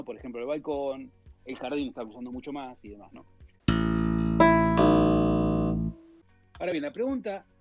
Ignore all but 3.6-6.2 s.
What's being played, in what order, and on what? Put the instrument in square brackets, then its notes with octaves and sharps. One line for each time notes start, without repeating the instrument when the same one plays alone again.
[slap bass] A1
[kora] E4
[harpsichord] B1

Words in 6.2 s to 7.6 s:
Ahora bien, la pregunta